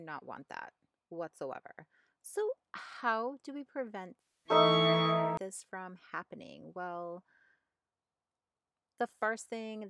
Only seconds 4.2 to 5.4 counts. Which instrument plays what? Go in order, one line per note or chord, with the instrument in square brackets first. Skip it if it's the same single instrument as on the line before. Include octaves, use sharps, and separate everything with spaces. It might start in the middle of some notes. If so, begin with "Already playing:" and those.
[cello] E3 [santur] A3 D#4 E5 [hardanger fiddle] C#6